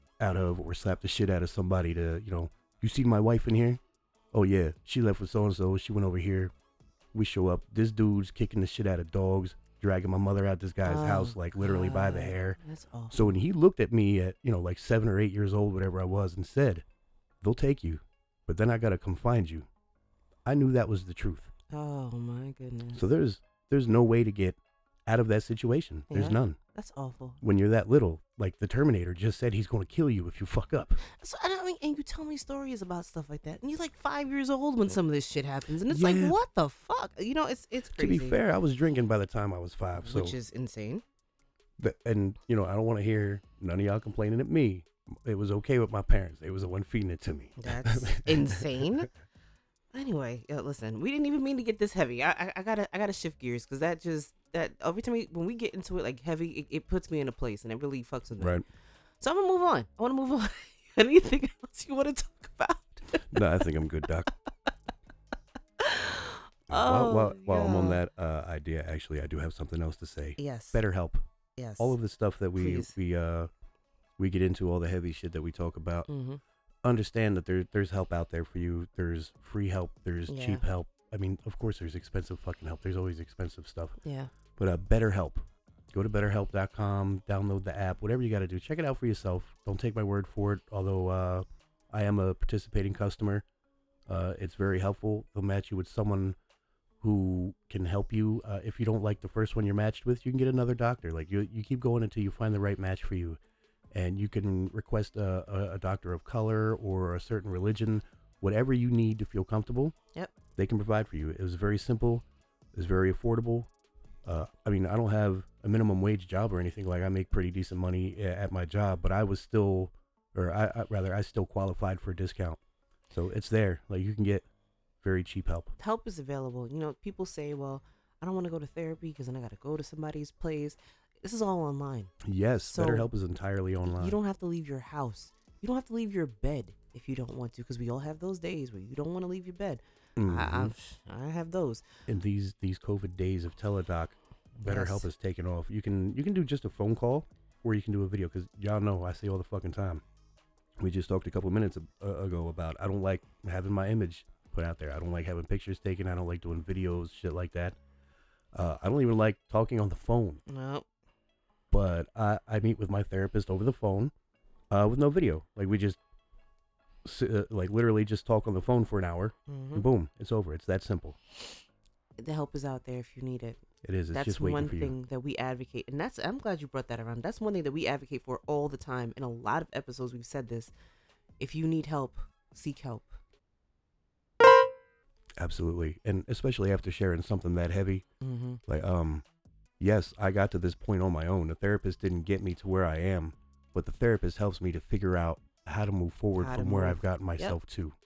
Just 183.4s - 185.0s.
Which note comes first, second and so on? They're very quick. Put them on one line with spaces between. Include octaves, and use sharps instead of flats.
A#4 C5 B5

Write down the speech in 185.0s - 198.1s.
Absolutely. And especially after sharing something that heavy. mm-hmm. Like, um, yes, I got to this point on my own. The therapist didn't get me to where I am, but the therapist helps me to figure out how to move forward How to from where move. I've gotten myself to.